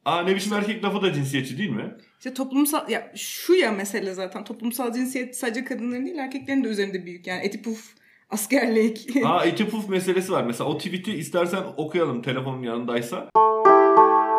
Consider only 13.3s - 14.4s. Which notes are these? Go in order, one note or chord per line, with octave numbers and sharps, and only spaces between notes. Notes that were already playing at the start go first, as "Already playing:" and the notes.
A3
E4 G4
A3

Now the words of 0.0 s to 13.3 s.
Aa ne biçim erkek lafı da cinsiyetçi değil mi? İşte toplumsal ya şu ya mesele zaten toplumsal cinsiyet sadece kadınların değil erkeklerin de üzerinde büyük yani eti puf askerlik Aa eti puf meselesi var. Mesela o tweet'i istersen okuyalım telefonun yanındaysa.